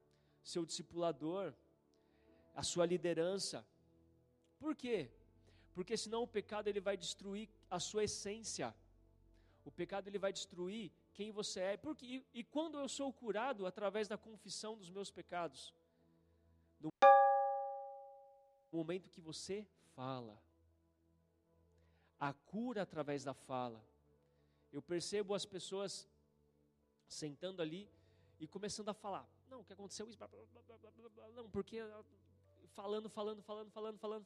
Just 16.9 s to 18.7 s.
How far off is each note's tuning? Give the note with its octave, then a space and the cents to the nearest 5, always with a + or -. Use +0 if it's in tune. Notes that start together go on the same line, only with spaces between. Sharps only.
C#5 +0 G5 +45 D6 +0